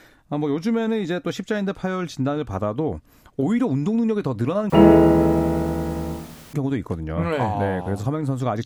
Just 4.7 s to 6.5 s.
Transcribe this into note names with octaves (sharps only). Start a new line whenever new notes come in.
D#1 E3 G#3 A4 E5 F7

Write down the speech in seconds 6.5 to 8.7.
경우도 있거든요. 네. 네, 그래서 서명 선수가 아직